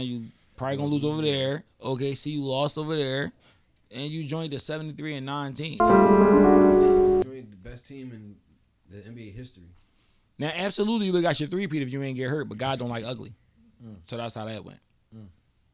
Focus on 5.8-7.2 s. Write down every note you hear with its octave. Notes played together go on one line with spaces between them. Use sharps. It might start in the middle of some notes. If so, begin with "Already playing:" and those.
Already playing: A3 F4
G3
G#3
G#3
D4
F#4
F#4
F#4